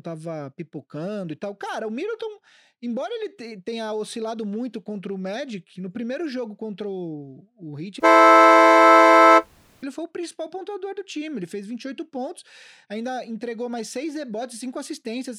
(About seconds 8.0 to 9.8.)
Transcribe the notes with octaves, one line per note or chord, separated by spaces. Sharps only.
E4 A4 C5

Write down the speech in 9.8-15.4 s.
ele foi o principal pontuador do time. Ele fez 28 pontos, ainda entregou mais 6 rebotes e 5 assistências.